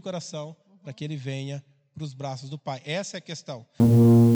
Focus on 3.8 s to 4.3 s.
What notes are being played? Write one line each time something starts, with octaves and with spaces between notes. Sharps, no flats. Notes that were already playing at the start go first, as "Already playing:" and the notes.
Already playing: A#2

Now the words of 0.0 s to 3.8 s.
coração, para que ele venha para os braços do Pai. Essa é a questão.